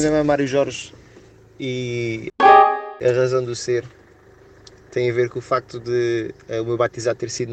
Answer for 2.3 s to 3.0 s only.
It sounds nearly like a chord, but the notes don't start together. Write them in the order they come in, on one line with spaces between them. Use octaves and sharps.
C#5 G4 G#4 D#5